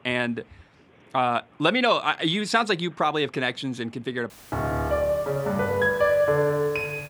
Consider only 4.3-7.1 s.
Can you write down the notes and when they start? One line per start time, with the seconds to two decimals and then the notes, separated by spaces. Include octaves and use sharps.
4.52 D1
4.91 D5
5.26 C#3
5.46 G2
5.59 B4
5.82 G#6
6.00 D5
6.28 D3
6.76 D#7